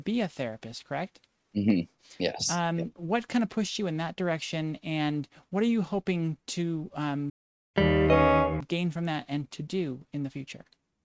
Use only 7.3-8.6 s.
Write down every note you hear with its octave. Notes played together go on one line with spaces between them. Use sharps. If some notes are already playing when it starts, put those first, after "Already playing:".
D#2 G3
C#4 B4 D#5